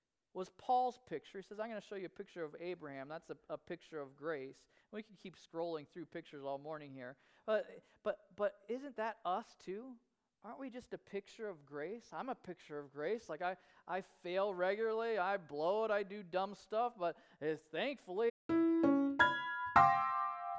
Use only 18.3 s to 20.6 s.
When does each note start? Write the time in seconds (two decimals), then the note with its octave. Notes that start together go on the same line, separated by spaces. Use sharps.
18.49 E4
18.83 C#4
19.19 B5 F6 G#6
19.76 F5 G5 C6 D6 E6 A#6